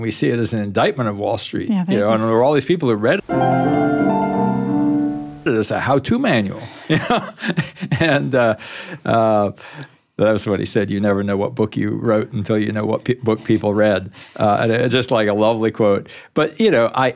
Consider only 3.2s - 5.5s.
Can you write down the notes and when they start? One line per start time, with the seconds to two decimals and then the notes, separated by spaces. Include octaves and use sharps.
3.29 C3 F3 C4 E4 F5
3.41 G5
3.52 F5
3.62 D3 A3 D4 G5
3.73 F5
3.98 D3 G3 A#3 E4 F5
4.09 A5
4.22 F5
4.33 C3 G3 A#3 A5
4.67 D3 A3 D4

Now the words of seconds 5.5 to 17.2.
it as a how-to manual. You know, and uh, uh, that was what he said. You never know what book you wrote until you know what book people read. Uh, and it's just like a lovely quote. But you know, I,